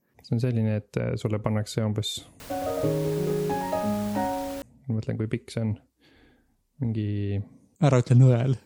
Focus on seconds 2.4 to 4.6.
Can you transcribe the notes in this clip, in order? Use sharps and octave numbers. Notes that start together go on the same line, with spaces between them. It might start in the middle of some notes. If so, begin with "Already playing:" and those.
C#4 C#5 F#5
C#5
A#4 D#5
D#5
D#3 G#4 C#5
G#4
F#3
G#4
C#4 G#5
A#5
D#5 G#5
G#2
C#4 F#5 A#5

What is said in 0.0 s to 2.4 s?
see on selline, et eh, sulle pannakse umbes,